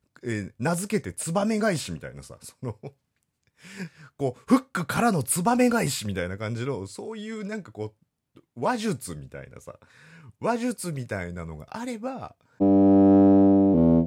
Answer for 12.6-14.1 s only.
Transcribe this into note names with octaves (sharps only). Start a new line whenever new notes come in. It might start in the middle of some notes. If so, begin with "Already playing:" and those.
Already playing: G2
E2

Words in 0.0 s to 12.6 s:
えー名付けてツバメ返しみたいなさ、その、こう、フックからのツバメ返しみたいな感じの、そういうなんかこう、話術みたいなさ、話術みたいなのがあれば、